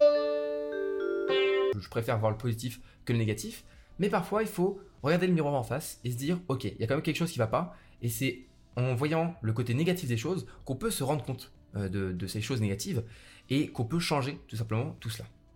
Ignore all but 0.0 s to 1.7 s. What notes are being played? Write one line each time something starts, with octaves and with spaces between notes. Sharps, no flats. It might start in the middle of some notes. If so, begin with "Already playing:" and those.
Already playing: D4
A4
G4
F4
C4 G4